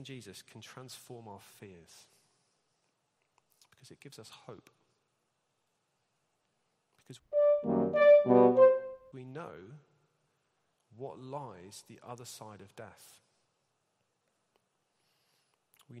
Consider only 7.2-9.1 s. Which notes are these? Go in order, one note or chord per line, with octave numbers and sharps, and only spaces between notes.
D5
F#2 D#3 G3 A#3
D5
B2 G3 B3
C5